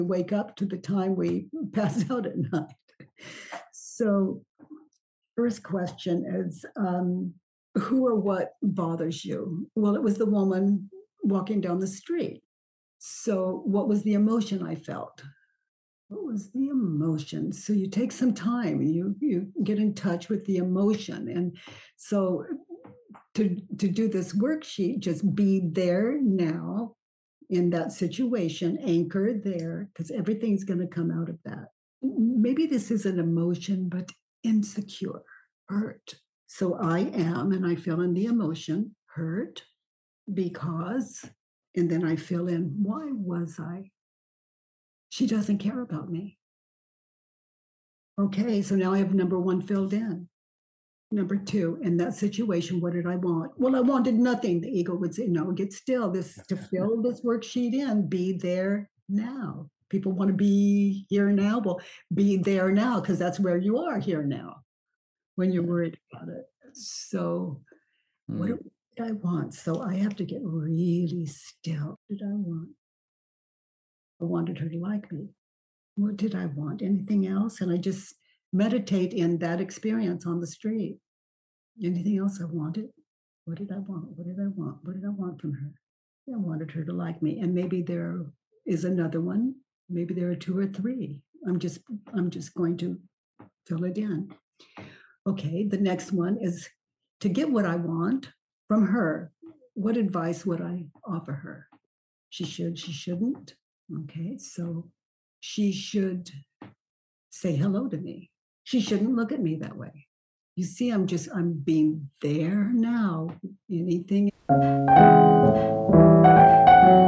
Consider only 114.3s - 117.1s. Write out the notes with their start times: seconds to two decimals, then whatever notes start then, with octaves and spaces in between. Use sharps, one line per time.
114.49 C#3 F5
114.88 G5
114.96 E3 G#3 F#5
115.43 A2
115.89 E3 G3
116.24 F#5
116.36 A2 G5
116.67 F#5
116.82 F#3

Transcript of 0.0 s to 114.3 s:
wake up to the time we pass out at night. So, first question is. Um, who or what bothers you? Well, it was the woman walking down the street. So, what was the emotion I felt? What was the emotion? So, you take some time, you you get in touch with the emotion, and so to to do this worksheet, just be there now in that situation, anchored there, because everything's going to come out of that. Maybe this is an emotion, but insecure, hurt. So I am, and I feel in the emotion, hurt, because, and then I fill in, why was I? She doesn't care about me. Okay, so now I have number one filled in. Number two, in that situation, what did I want? Well, I wanted nothing. The ego would say, no, get still. This to fill this worksheet in, be there now. People want to be here now. Well, be there now, because that's where you are here now when you're worried about it. So mm. what, hmm did I want? So I have to get really still. What did I want? I wanted her to like me. What did I want? Anything else? And I just meditate in that experience on the street. Anything else I wanted? What did I want? What did I want? What did I want from her? I wanted her to like me. And maybe there is another one. Maybe there are two or three. I'm just I'm just going to fill it in. Okay, the next one is to get what I want, from her, what advice would I offer her? She should, she shouldn't. Okay, so she should say hello to me. She shouldn't look at me that way. You see, I'm just, I'm being there now. Anything